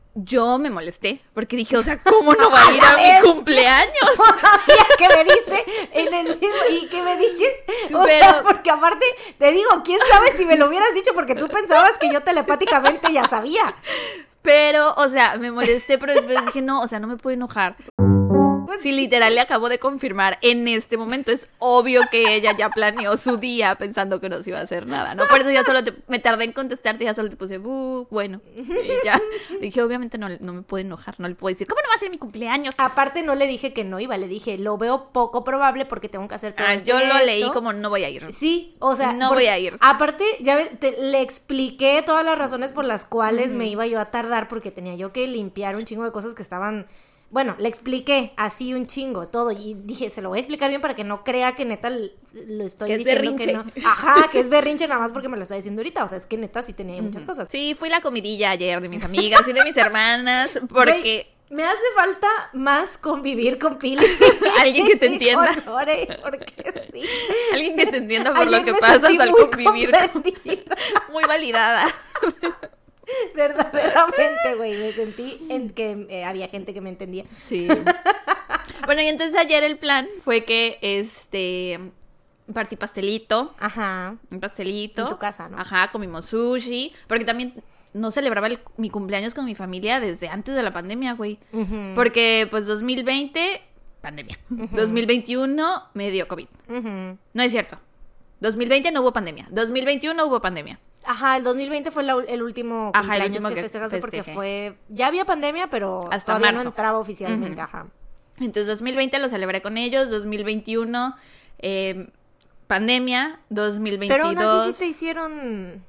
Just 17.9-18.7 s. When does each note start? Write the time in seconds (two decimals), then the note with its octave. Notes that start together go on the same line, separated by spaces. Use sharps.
17.99 G2
18.30 G3 C#4